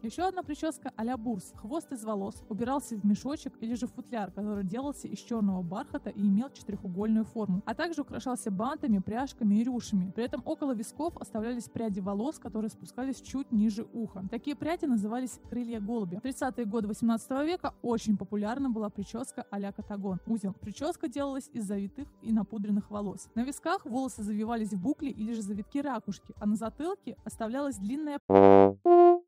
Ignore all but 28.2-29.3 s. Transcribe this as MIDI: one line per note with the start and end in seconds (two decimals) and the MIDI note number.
28.30 28.65 43
28.86 29.12 65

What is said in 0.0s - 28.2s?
Еще одна прическа а-ля бурс. Хвост из волос убирался в мешочек или же футляр, который делался из черного бархата и имел четырехугольную форму, а также украшался бантами, пряжками и рюшами. При этом около висков оставлялись пряди волос, которые спускались чуть ниже уха. Такие Такие пряди назывались крылья голубя. В 30-е годы 18 века очень популярна была прическа а-ля катагон. Узел. Прическа делалась из завитых и напудренных волос. На висках волосы завивались в букли или же завитки ракушки, а на затылке оставлялась длинная